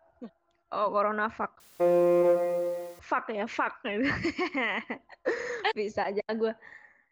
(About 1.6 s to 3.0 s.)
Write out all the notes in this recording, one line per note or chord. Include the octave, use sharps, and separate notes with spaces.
F3
F3